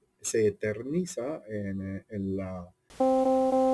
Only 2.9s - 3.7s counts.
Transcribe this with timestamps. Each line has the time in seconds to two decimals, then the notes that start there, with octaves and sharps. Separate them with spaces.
3.00 C4
3.25 C4
3.52 C4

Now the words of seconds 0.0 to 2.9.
se eterniza en, la